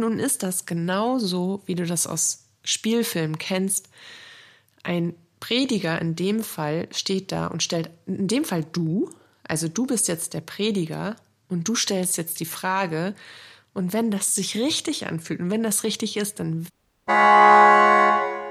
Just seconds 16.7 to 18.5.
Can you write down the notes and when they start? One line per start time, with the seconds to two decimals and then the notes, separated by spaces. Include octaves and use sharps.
17.08 G#3 F4 G#4 C#5 F#5 B5